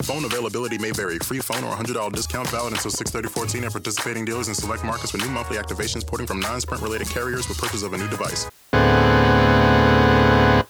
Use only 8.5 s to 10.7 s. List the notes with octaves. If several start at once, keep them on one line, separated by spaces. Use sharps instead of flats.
D2 A2 B3 C4 G#4 F#5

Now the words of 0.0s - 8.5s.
Phone availability may vary. Free phone or $100 discount valid until 63014 at participating dealers in select markets for new monthly activations porting from non-Sprint related carriers with purchase of a new device.